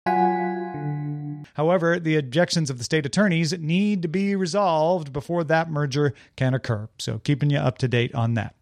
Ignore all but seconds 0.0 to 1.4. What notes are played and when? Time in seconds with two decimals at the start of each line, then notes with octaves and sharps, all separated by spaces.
0.06 F#3 F4 F#5 G#5 B6
0.74 D3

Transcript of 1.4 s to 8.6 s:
However, the objections of the state attorneys need to be resolved before that merger can occur. So, keeping you up to date on that.